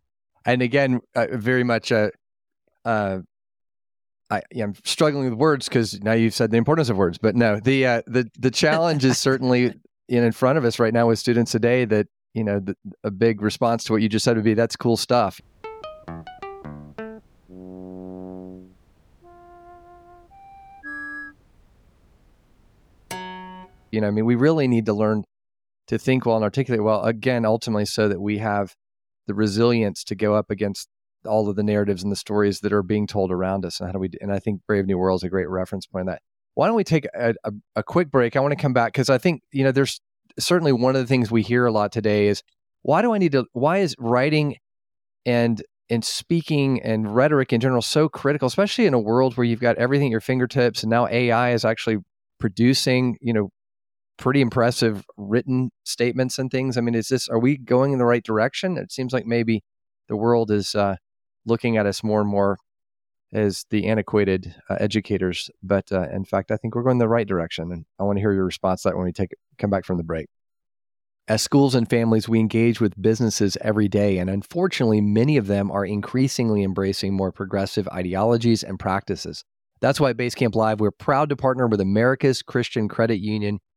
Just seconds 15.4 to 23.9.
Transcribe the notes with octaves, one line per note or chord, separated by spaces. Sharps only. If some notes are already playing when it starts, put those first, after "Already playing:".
A4
D#5
E2
F#5
G4
D2
A3
F#2
F4
G5
D4 E6 G#6
F#3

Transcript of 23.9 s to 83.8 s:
You know, I mean, we really need to learn to think well and articulate well, again, ultimately, so that we have the resilience to go up against all of the narratives and the stories that are being told around us. And how do we, and I think Brave New World is a great reference point that. Why don't we take a, a, a quick break? I want to come back because I think, you know, there's certainly one of the things we hear a lot today is why do I need to, why is writing and and speaking and rhetoric in general so critical, especially in a world where you've got everything at your fingertips and now AI is actually producing, you know, pretty impressive written statements and things. I mean, is this are we going in the right direction? It seems like maybe the world is uh, looking at us more and more as the antiquated uh, educators, but uh, in fact, I think we're going the right direction. And I want to hear your response to that when we take come back from the break. As schools and families, we engage with businesses every day, and unfortunately, many of them are increasingly embracing more progressive ideologies and practices. That's why at Basecamp Live, we're proud to partner with America's Christian Credit Union,